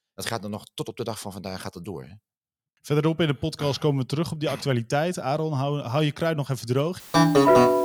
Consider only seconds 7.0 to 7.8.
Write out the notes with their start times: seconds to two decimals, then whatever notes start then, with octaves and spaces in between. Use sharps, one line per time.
7.14 E3 D4
7.35 C#3
7.45 F#4 B4 E5 B5
7.55 B2